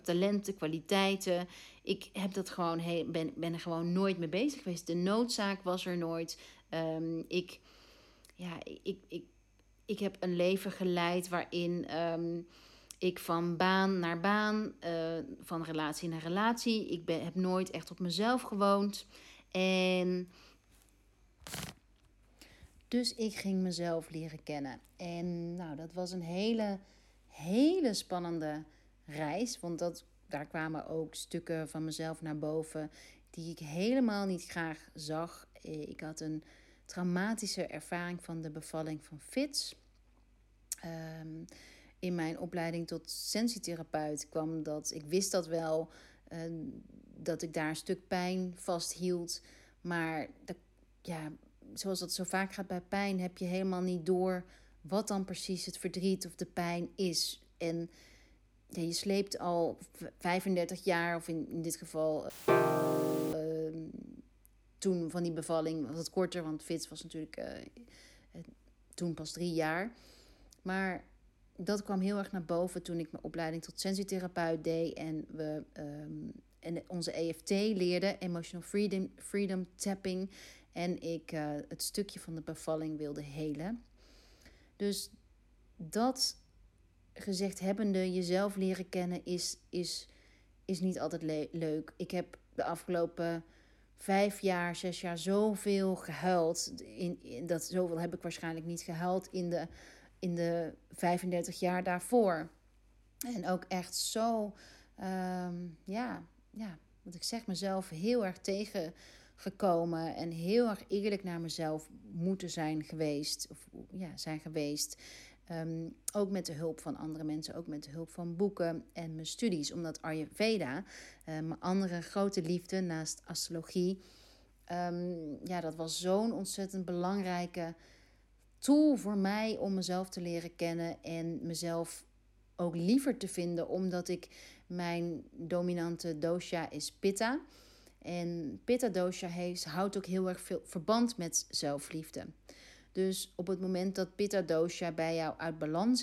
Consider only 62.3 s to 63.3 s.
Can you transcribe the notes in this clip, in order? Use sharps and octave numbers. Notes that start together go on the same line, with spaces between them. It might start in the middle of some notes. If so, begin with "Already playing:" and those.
C3 D#3 F3 G4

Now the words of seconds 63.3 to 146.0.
uh, toen van die bevalling was het korter, want Fitz was natuurlijk uh, toen pas drie jaar. Maar dat kwam heel erg naar boven toen ik mijn opleiding tot sensitherapeut deed en we um, en onze EFT leerden, Emotional Freedom, freedom Tapping. En ik uh, het stukje van de bevalling wilde helen. Dus dat gezegd hebbende jezelf leren kennen is, is, is niet altijd leuk. Ik heb de afgelopen vijf jaar, zes jaar zoveel gehuild. In, in, dat, zoveel heb ik waarschijnlijk niet gehuild in de, in de 35 jaar daarvoor. En ook echt zo, ehm, ja, ja, wat ik zeg, mezelf heel erg tegengekomen. En heel erg eerlijk naar mezelf moeten zijn geweest. Of ja, zijn geweest. Ehm, ook met de hulp van andere mensen, ook met de hulp van boeken en mijn studies. Omdat Ayurveda, uh, mijn andere grote liefde naast astrologie, um, ja, dat was zo'n ontzettend belangrijke tool voor mij om mezelf te leren kennen en mezelf ook liever te vinden, omdat ik mijn dominante dosha is pitta. En pitta dosha heeft, houdt ook heel erg veel verband met zelfliefde. Dus op het moment dat pitta dosha bij jou uit balans